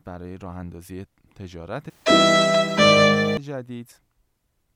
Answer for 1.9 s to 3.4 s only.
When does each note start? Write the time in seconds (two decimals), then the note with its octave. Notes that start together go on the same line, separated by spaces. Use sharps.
2.07 E3 G3 B3 D#4 E5
2.78 G#2 D#3 G#3 D5